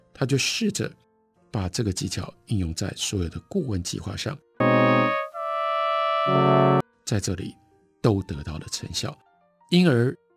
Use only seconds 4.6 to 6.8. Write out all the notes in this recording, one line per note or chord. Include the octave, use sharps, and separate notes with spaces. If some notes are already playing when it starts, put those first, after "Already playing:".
Already playing: B2 G#3 C4 D#4 C#5 D#5
D5 E5
C#3 F#3 A3